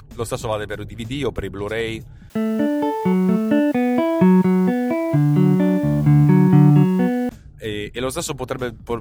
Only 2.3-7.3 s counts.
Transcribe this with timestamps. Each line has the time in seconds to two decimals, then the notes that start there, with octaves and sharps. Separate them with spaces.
2.35 A3
2.59 D4
2.82 A4
3.05 F#3
3.29 A3
3.51 D4
3.75 B3
3.98 E4
4.21 F#3
4.44 F#3
4.68 B3
4.91 E4
5.13 D3
5.36 F#3
5.60 D4
5.83 D2
6.06 D3
6.29 F#3
6.53 D3
6.76 F#3
6.99 B3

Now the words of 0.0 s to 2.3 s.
lo stesso vale per i DVD o per i Blu-ray,